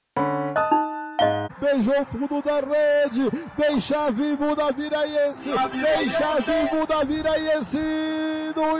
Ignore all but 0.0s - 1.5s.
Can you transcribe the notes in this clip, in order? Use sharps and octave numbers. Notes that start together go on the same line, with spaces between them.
D3 C#4 B5
D#5 A5 D#6 F#6
D#4
G#2 D#5 F5 G7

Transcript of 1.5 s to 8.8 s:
beijou o fundo da rede. Deixa vivo da Viraense. Deixa vivo da Viraense no